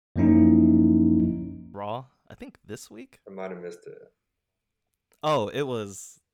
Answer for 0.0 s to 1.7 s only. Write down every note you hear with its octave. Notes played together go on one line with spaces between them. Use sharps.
F#2 F3 A#3 C#4 D#4 E4